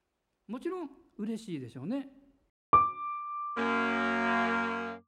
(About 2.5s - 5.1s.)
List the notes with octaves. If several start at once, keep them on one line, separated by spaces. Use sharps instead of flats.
D6
F#2 A#3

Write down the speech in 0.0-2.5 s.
もちろん嬉しいでしょうね。